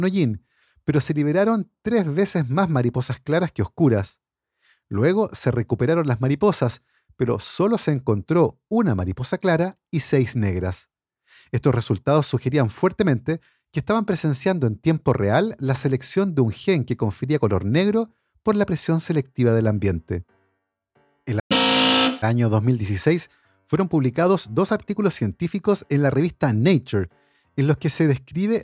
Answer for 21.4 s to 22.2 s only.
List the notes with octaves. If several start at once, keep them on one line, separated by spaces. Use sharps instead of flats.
C4 A#4